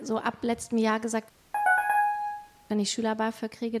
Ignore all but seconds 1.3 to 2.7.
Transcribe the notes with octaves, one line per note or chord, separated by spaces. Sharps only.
G#5
F#5
G#5
G#5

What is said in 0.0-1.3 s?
so ab letztem Jahr gesagt,